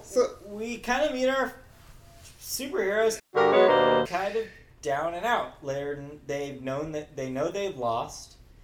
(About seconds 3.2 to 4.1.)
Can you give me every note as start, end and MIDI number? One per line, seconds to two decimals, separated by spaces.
3.35 3.51 43
3.35 3.51 50
3.35 3.51 66
3.35 3.51 67
3.35 3.51 70
3.53 3.67 54
3.53 3.67 56
3.53 3.67 59
3.53 3.67 73
3.68 4.01 39
3.68 4.01 47
3.68 4.01 58
3.68 4.01 62
3.68 4.01 72